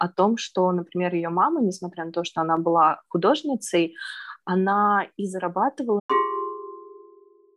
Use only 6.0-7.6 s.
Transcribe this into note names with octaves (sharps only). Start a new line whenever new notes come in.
F4 G4 G#4 C6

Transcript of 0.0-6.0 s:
о том, что, например, ее мама, несмотря на то, что она была художницей, она и зарабатывала